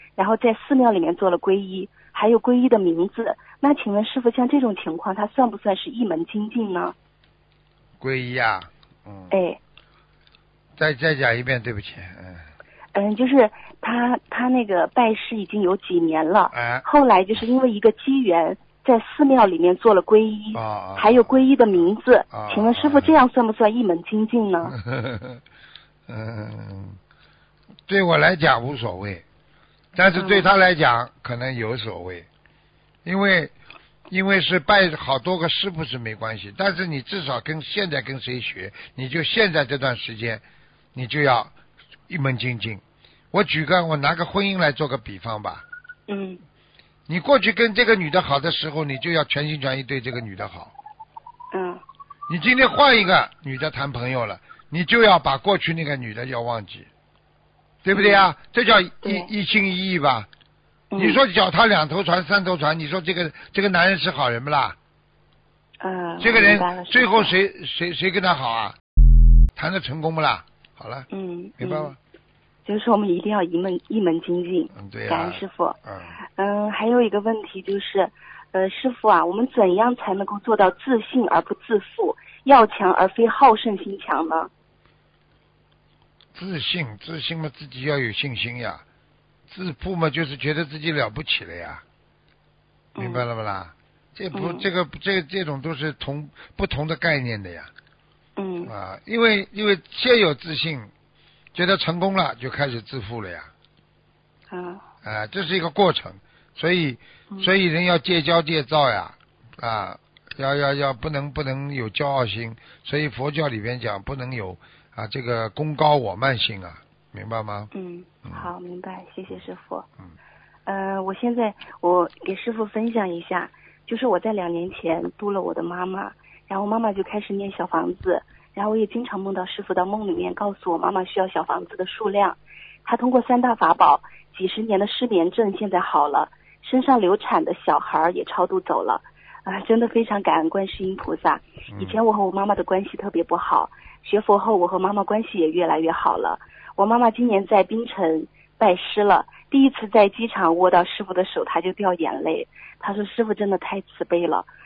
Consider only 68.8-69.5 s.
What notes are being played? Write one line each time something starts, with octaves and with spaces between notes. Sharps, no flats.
E1